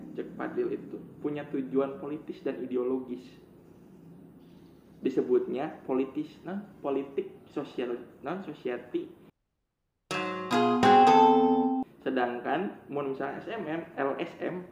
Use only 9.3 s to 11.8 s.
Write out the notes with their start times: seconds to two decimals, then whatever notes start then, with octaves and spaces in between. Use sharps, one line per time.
10.11 G#2 F#3
10.51 B2 B3 F4 G#4
10.83 C4 F#4 G#4
11.07 E2 A4